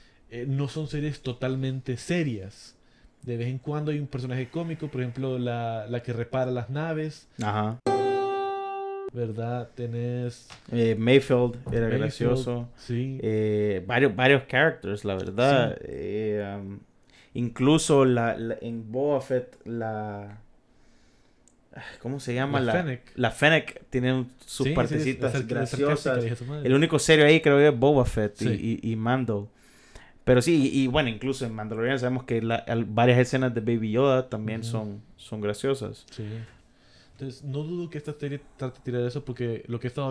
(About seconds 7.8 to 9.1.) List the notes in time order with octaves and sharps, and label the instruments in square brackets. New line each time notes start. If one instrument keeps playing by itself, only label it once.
[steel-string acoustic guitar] G4